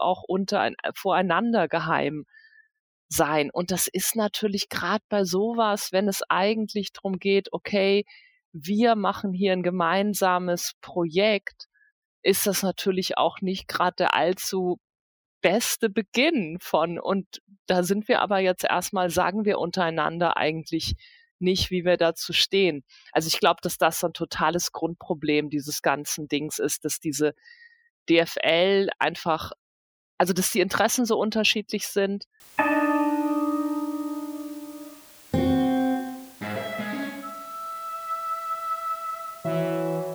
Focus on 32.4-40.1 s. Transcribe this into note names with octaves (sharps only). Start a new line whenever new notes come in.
D4 D#4 D#5 A5
C4 F#4
G#2
E5
G#3
C#4
E5
E3 F#3 E5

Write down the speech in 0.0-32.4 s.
auch unter voreinander geheim sein. Und das ist natürlich gerade bei sowas, wenn es eigentlich darum geht, okay, wir machen hier ein gemeinsames Projekt, ist das natürlich auch nicht gerade der allzu beste Beginn von. Und da sind wir aber jetzt erstmal, sagen wir untereinander eigentlich nicht, wie wir dazu stehen. Also ich glaube, dass das ein totales Grundproblem dieses ganzen Dings ist, dass diese DFL einfach, also dass die Interessen so unterschiedlich sind